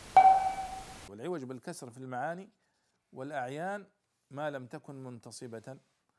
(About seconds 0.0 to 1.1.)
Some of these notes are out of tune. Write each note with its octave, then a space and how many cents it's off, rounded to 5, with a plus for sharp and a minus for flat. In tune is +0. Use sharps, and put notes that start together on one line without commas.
G5 -45